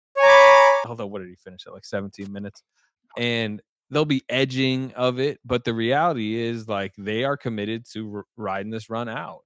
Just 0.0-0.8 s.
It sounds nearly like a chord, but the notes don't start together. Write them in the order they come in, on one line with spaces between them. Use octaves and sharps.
C#5 G#5 A#5 D6 B5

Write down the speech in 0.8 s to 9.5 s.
Although, what did he finish at like 17 minutes? And they'll be edging of it, but the reality is like they are committed to r- riding this run out.